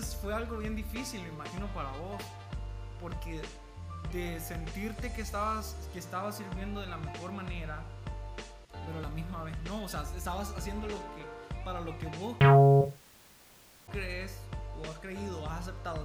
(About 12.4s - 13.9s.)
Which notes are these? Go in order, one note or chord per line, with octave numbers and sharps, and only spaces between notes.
C#3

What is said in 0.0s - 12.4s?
fue algo bien difícil, me imagino, para vos, porque de sentirte que estabas, que estabas sirviendo de la mejor manera, pero la misma vez no, o sea, estabas haciendo lo que, para lo que vos